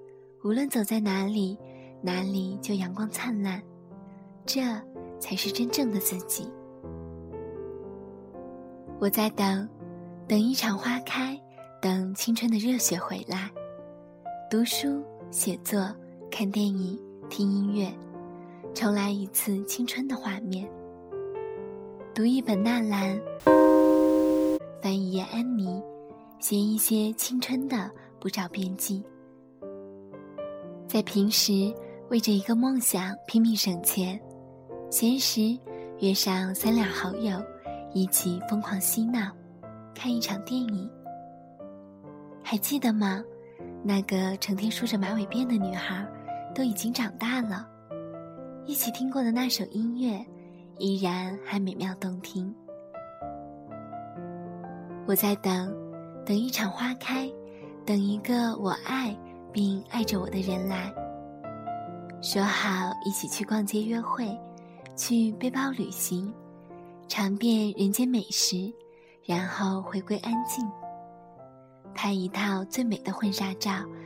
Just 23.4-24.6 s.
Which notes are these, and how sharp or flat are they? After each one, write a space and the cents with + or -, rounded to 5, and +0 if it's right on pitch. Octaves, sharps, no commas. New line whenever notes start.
D#4 +0 F#4 +40 C5 +0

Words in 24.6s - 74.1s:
翻一页安妮。写一些青春的不着边际，在平时为着一个梦想拼命省钱，闲时约上三两好友一起疯狂嬉闹，看一场电影。还记得吗？那个成天梳着马尾辫的女孩，都已经长大了。一起听过的那首音乐，依然还美妙动听。我在等。等一场花开，等一个我爱并爱着我的人来。说好一起去逛街约会，去背包旅行，尝遍人间美食，然后回归安静，拍一套最美的婚纱照，